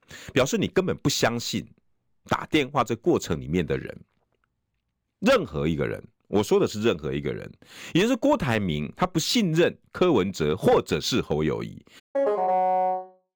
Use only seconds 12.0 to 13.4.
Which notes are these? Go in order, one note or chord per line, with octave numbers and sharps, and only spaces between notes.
C#4
G#3
F#3
F#3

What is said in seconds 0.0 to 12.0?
表示你根本不相信打电话这过程里面的人，任何一个人，我说的是任何一个人，也就是郭台铭，他不信任柯文哲或者是侯友谊。